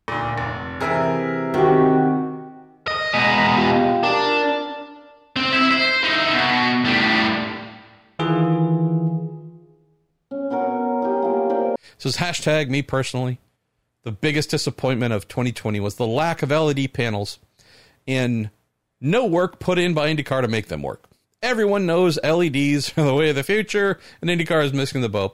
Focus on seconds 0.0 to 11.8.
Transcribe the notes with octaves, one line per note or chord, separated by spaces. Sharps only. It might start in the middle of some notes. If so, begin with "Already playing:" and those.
D2 A#2
F1
C3 E3 G#4 A#4 E5
D#3 C4 F#4 G4
D#5
B2 G#3 A#5 B5 D#6
F4 G4
D4 A#4
C4
E4 E5
C5
D#4 E4
B2
A2 G3
D#3 E3 F4 G#4
C#4
B3 C#4 F#4 A#4
G4 G#4 D#5
A#3 F4
A#4 C5 D5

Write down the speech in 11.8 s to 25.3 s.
Says hashtag me personally. The biggest disappointment of 2020 was the lack of LED panels and no work put in by IndyCar to make them work. Everyone knows LEDs are the way of the future, and IndyCar is missing the boat